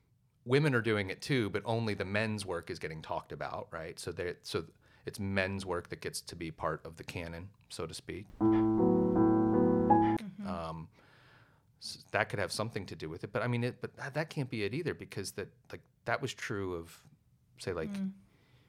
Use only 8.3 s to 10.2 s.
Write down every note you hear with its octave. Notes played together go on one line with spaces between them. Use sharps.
A2
F#3 B3
A2
F#3 B3
A2 G#5